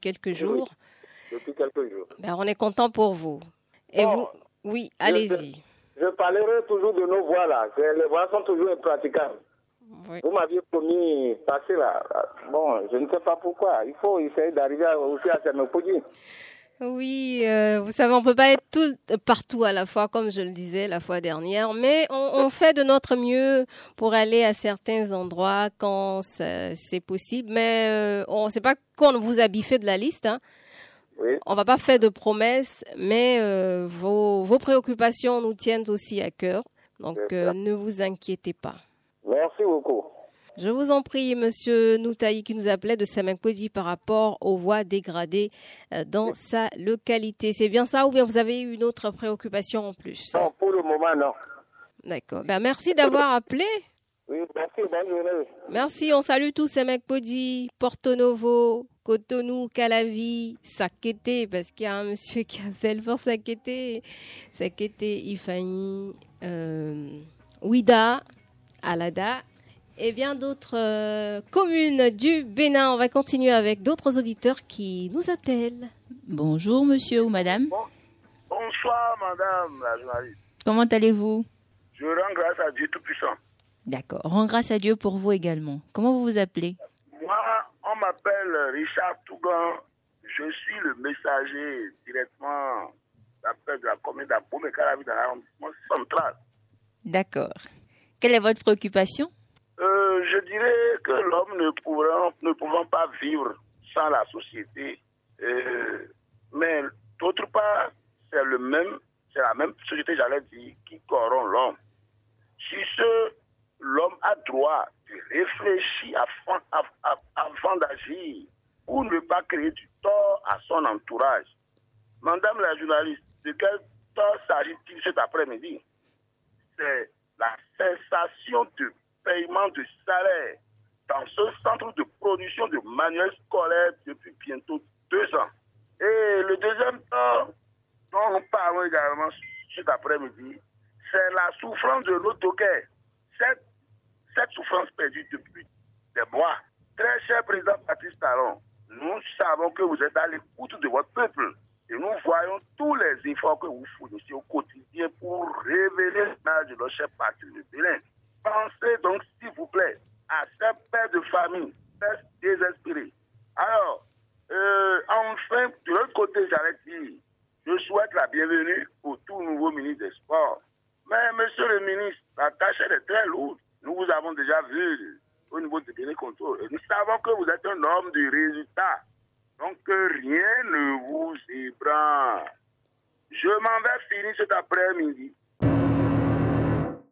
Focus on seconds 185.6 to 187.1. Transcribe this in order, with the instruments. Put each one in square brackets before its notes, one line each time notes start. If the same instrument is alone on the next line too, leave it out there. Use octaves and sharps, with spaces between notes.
[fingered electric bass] D#1 A2 C#4